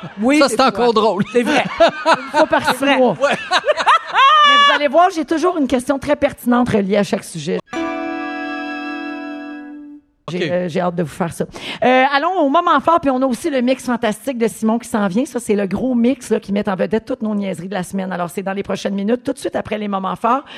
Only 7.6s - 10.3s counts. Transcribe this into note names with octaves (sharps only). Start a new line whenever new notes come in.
B3 D4 E4 D6 E6 G#6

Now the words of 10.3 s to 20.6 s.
J'ai euh, j'ai hâte de vous faire ça. Euh, allons au moment fort, puis on a aussi le mix fantastique de Simon qui s'en vient. Ça, c'est le gros mix là, qui met en vedette toutes nos niaiseries de la semaine. Alors, c'est dans les prochaines minutes, tout de suite après les moments forts.